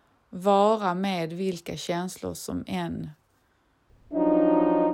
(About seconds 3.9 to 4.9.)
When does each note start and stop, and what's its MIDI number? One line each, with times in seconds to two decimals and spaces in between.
4.13 4.90 53
4.13 4.90 54
4.13 4.90 62
4.13 4.90 63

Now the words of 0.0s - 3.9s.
vara med vilka känslor som än